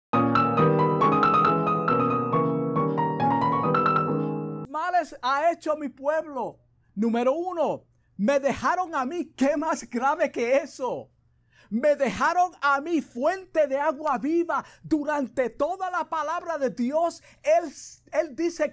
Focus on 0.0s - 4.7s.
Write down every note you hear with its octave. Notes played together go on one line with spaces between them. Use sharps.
A#2 A#3 C#4 D#6
E6
D#3 G3 B3 D#6
B5
D#3 G#3 C#4 C#6
D#6
E6
D#6
E3 G#3 C#4 E6
D#6
B2 A#3 C#4 E6
D#6
D#6
C#3 E3 A#3 C#6
D#3 G3 A#3 C#4 C#6
A#5
A#2 A#3 C#4 G#5
A#5
B5
C#6
D#3 G3 B3 D#6
E6
E6
E6
D#3 G#3 C#4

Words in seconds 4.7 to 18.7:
males ha hecho mi pueblo. Número uno, me dejaron a mí, ¿qué más grave que eso? Me dejaron a mí fuente de agua viva durante toda la palabra de Dios. Él, él dice